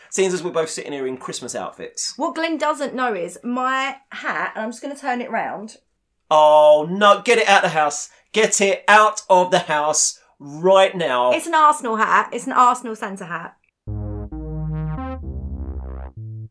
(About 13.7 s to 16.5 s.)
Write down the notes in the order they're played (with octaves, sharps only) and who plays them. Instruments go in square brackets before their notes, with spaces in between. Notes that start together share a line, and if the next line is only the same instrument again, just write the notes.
[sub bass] B1 [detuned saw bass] G#2
[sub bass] A#1 [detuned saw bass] D#3
[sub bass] D#2 [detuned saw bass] C4
[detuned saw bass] C2
[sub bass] A2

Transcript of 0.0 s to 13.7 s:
Seeing as we're both sitting here in Christmas outfits. What Glenn doesn't know is my hat, and I'm just going to turn it round. Oh no! Get it out of the house. Get it out of the house right now. It's an Arsenal hat. It's an Arsenal centre hat.